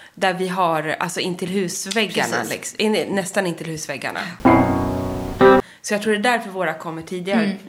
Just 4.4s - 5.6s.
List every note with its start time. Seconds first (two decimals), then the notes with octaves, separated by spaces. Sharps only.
4.45 F#2 B2 C4 E4 C7
5.41 G3 C4 G4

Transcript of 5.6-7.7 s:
Så jag tror det är därför våra kommer tidigare.